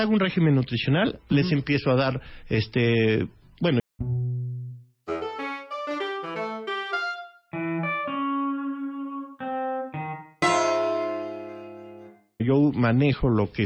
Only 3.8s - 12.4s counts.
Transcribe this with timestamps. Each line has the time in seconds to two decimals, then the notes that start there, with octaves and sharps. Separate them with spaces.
4.00 B2
5.08 E2
5.21 A4
5.39 C#4
5.71 D5
5.87 D4
6.01 G4
6.23 E3
6.36 A3
6.67 G4
6.92 F5
7.53 E3
7.83 D5
8.07 C#4
9.40 C4
9.94 D#3
10.42 G#2 F4 E5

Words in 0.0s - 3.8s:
hago un régimen nutricional, les empiezo a dar este bueno,